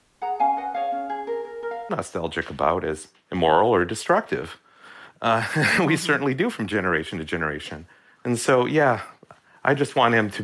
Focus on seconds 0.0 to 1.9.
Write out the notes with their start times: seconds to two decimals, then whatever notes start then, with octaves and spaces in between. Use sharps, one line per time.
0.22 G#4 F#5 A#5
0.40 C#4 F5 G#5
0.57 B4 D#5 F#5
0.74 G#4 C#5 F5
0.92 C#4
1.09 G#4
1.27 A#4
1.45 A#4
1.63 A#4
1.71 F5